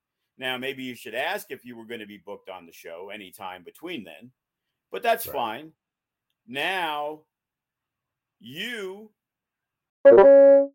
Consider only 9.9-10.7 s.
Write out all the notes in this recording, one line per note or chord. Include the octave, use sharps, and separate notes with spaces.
C#4
A#2
G3
C#4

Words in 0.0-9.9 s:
Now, maybe you should ask if you were going to be booked on the show anytime between then, but that's right. fine. Now, you